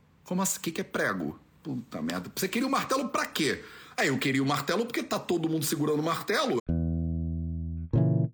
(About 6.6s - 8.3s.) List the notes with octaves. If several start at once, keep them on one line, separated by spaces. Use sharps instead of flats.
E2
A#2 C#3 E3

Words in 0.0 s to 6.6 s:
Como assim? O que, que é prego? Puta merda. Você queria o um martelo pra quê? Aí eu queria o um martelo porque tá todo mundo segurando o martelo.